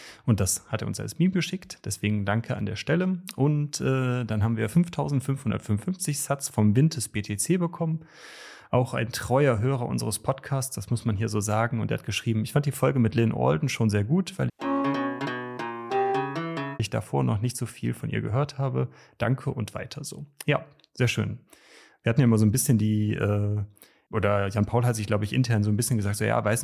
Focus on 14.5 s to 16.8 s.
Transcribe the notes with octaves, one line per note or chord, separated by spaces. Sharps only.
A#2 C#4
C#3
B2
C#3
B2
A#2
B2 G4
C#3
E3
C#3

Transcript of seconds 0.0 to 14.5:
Und das hat er uns als Meme geschickt. Deswegen danke an der Stelle. Und äh, dann haben wir 5555 Satz vom Wind des BTC bekommen. Auch ein treuer Hörer unseres Podcasts, das muss man hier so sagen. Und er hat geschrieben, ich fand die Folge mit Lynn Alden schon sehr gut, weil